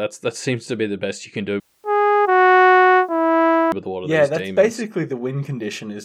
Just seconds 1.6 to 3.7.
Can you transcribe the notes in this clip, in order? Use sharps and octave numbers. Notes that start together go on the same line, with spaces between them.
G#4
F#4
E4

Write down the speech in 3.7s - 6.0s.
with a lot of Yeah, these that's demons. basically the win condition is